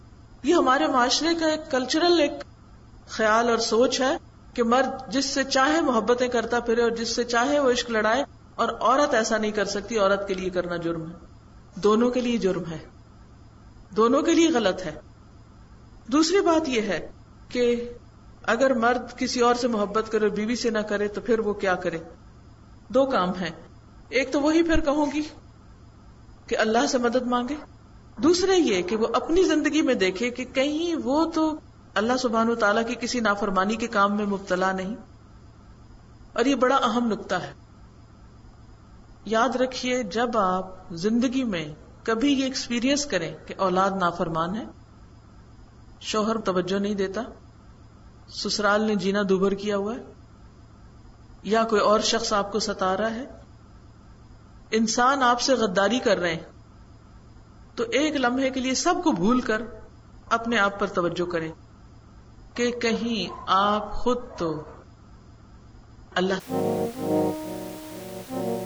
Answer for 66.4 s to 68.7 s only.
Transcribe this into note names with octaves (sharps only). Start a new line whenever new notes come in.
G#2 D#3 F#3 C4
A#3
A#3
G#2 D#3 F#3 C4
D#4
D#4
A#2 F#3
A#2 F#3
A#2 F#3 C4
A#3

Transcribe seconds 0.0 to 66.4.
یہ ہمارے معاشرے کا ایک کلچرل ایک خیال اور سوچ ہے۔ کہ مرد جس سے چاہے محبتیں کرتا پھرے اور جس سے چاہے وہ عشق لڑائے اور عورت ایسا نہیں کر سکتی، عورت کے لیے کرنا جرم ہے۔ دونوں کے لیے جرم ہے۔ دونوں کے لیے غلط ہے۔ دوسری بات یہ ہے کہ اگر مرد کسی اور سے محبت کرے بیوی سے نہ کرے تو پھر وہ کیا کرے؟ دو کام ہیں۔ ایک تو وہی پھر کہوں گی کہ اللہ سے مدد مانگے۔ دوسرے یہ کہ وہ اپنی زندگی میں دیکھے کہ کہیں وہ تو اللہ سبحان و تعالیٰ کی کسی نافرمانی کے کام میں مبتلا نہیں۔ اور یہ بڑا اہم نقطہ ہے۔ یاد رکھیے، جب آپ زندگی میں کبھی یہ ایکسپیرئنس کریں کہ اولاد نافرمان ہے، شوہر توجہ نہیں دیتا، سسرال نے جینا دوبر کیا ہوا ہے، یا کوئی اور شخص آپ کو ستا رہا ہے، انسان آپ سے غداری کر رہے ہیں، تو ایک لمحے کے لیے سب کو بھول کر اپنے آپ پر توجہ کریں۔ کہ کہیں آپ خود تو اللہ